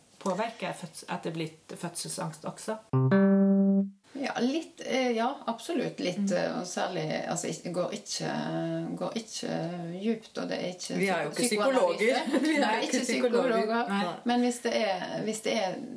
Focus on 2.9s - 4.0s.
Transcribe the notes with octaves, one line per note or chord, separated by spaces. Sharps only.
C3
G3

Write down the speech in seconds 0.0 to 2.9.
påverka at det er blitt fødselsangst også?